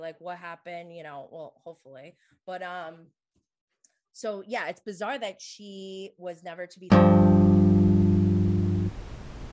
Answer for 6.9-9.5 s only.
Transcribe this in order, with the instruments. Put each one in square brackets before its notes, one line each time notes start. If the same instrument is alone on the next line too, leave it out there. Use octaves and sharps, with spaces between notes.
[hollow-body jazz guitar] G2 F3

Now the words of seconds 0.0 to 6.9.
like what happened? You know well hopefully. But um so yeah it's bizarre that she was never to be